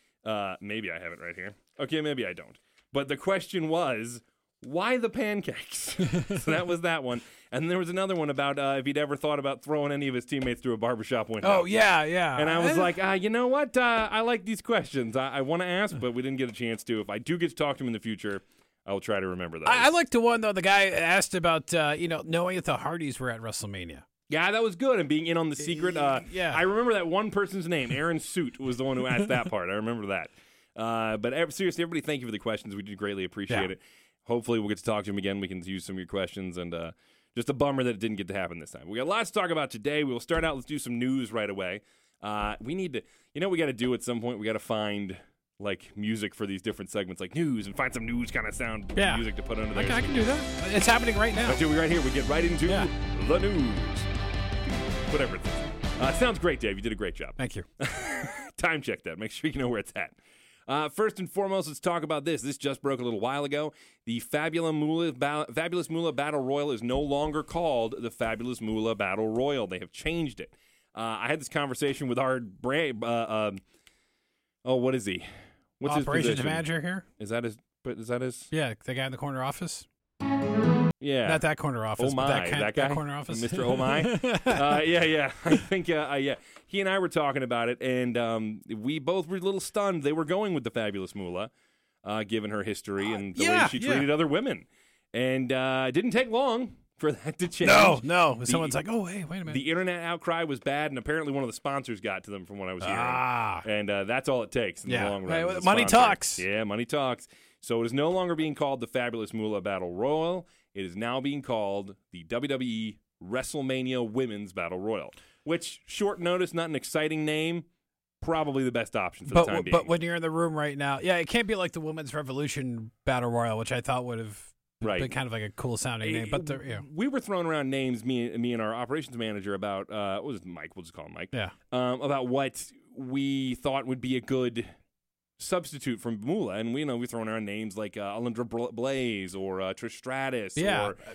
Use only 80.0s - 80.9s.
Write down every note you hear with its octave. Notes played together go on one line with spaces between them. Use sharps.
A2 C#4
G#3
A3
E3 B3